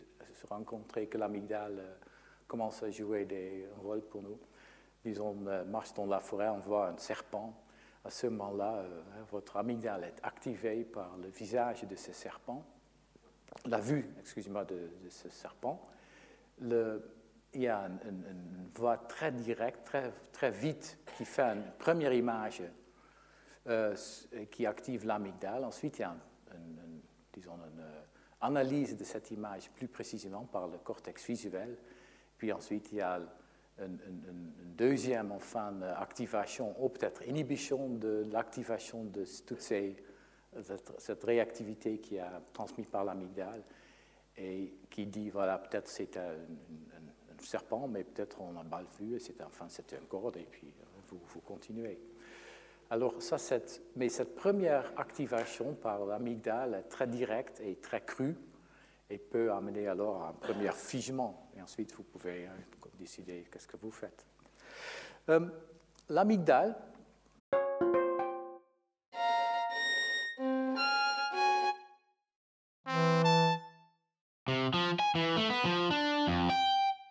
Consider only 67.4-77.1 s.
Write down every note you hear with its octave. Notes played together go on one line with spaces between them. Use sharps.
C#5
F4
C5
G5
F5 A#5
A#6
C4
G#5 F6
F#4 G#5
E3 C4
A5
C3
F3
G#5
E3
A3
B3
F3
D4
F2
G5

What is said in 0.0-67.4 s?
se rencontrer que l'amygdale euh, commence à jouer des rôles pour nous. Disons, on euh, marche dans la forêt, on voit un serpent. À ce moment-là, votre amygdale est activée par le visage de ce serpent, la vue, excusez-moi, de, ce serpent. Il y a une, voix très directe, très, très vite, qui fait une première image qui active l'amygdale. Ensuite, il y a une, euh, analyse de cette image plus précisément par le cortex visuel. Puis ensuite, il y a une, deuxième, enfin, activation, ou peut-être inhibition de l'activation de toute cette, réactivité qui est transmise par l'amygdale et qui dit, voilà, peut-être c'est un, serpent, mais peut-être on a mal vu, c'est enfin, c'était un corde, et puis euh, vous continuez. Alors, ça, mais cette première activation par l'amygdale est très directe et très crue et peut amener alors à un premier figement. Et ensuite, vous pouvez hein, décider qu'est-ce que vous faites. Euh, l'amygdale